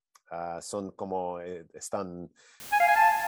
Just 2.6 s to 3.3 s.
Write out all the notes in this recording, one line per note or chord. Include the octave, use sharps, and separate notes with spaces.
G#5
F5
G#5
A5